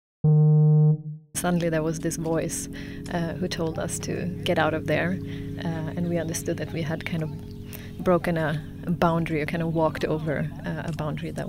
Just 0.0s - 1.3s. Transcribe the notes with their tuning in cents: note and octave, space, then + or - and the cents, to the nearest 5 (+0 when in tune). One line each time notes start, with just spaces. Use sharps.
D#3 -35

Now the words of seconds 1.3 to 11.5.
suddenly there was this voice uh, who told us to get out of there, uh, and we understood that we had kind of broken a, a boundary or kind of walked over uh, a boundary that